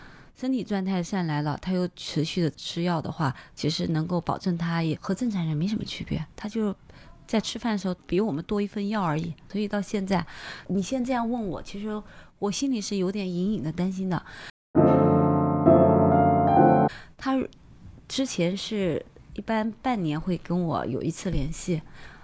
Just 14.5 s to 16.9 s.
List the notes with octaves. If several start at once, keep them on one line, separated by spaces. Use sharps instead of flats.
F#2 D3 F3 A3 C4 D#5
F#2 D3 F3 A3 C4 E5
F5
G5
F#2 D3 F3 A3 C4 F#5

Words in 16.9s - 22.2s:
他之前是一般半年会跟我有一次联系，